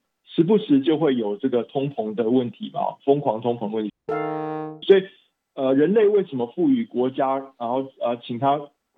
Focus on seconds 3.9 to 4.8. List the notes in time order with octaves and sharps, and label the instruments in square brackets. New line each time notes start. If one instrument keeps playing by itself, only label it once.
[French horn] D#3 [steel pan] A4 F5